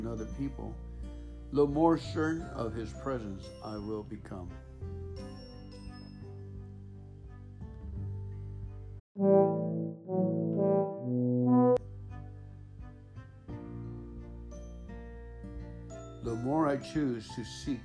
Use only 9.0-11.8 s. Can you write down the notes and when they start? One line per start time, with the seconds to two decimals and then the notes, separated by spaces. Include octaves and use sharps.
9.18 A2 E3 G3
10.08 A2 E3 F#3
10.54 G3
10.99 B2
11.45 B3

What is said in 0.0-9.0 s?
other people, the more certain of His presence I will become.